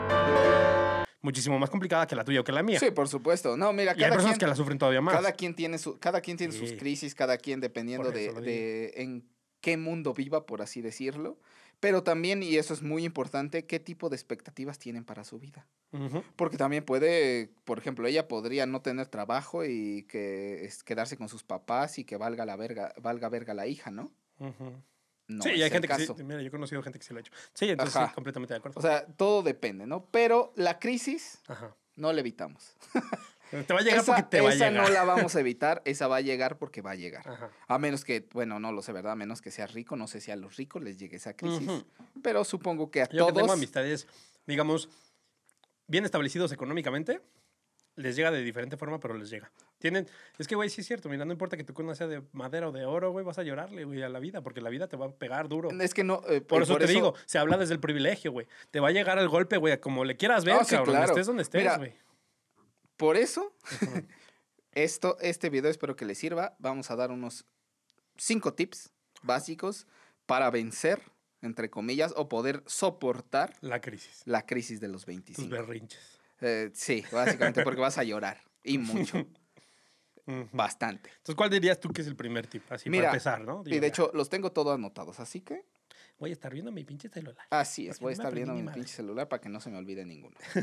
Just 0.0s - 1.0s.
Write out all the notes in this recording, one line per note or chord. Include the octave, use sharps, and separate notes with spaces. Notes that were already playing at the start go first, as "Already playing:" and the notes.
Already playing: G1
F3 D5
D3
C#5
F3 D5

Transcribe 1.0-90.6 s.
muchísimo más complicada que la tuya o que la mía. Sí, por supuesto. No, mira, y hay cada personas quien, que la sufren todavía más. cada quien tiene, su, cada quien tiene sus crisis, cada quien dependiendo de, de en qué mundo viva, por así decirlo. Pero también, y eso es muy importante, qué tipo de expectativas tienen para su vida. Porque también puede, por ejemplo, ella podría no tener trabajo y que es quedarse con sus papás y que valga la verga, valga verga la hija, ¿no? Ujú. No sí, es y hay el gente que sí. Mira, yo he conocido gente que sí lo ha hecho. Sí, entonces Ajá. sí, completamente de acuerdo. O sea, todo depende, ¿no? Pero la crisis Ajá. no la evitamos. Te va a llegar esa porque te va a esa llegar. no la vamos a evitar, esa va a llegar porque va a llegar. Ajá. A menos que, bueno, no lo sé, ¿verdad? A menos que seas rico, no sé si a los ricos les llegue esa crisis. Pero supongo que a Yo que tengo todos... amistades, digamos, bien establecidos económicamente, les llega de diferente forma, pero les llega. Tienen, es que, güey, sí es cierto, mira, no importa que tu cuna sea de madera o de oro, güey, vas a llorarle, güey, a la vida, porque la vida te va a pegar duro. Es que no... eh, Por eso te digo, se habla desde el privilegio, güey. Te va a llegar el golpe, güey, como le quieras ver, No, sí, cabrón, claro. estés donde estés, güey. Por eso, esto, este video espero que les sirva. Vamos a dar unos cinco tips básicos para vencer, entre comillas, o poder soportar La crisis. la crisis de los Tus 25. berrinches. Eh, sí, básicamente porque vas a llorar. Y mucho. Bastante. Entonces, ¿cuál dirías tú que es el primer tip? Así Mira, para empezar, ¿no? y Digo, de ya, hecho, los tengo todos anotados, así que Voy a estar viendo mi pinche celular. así es. Voy a estar viendo mi pinche celular para que no se me olvide ninguno.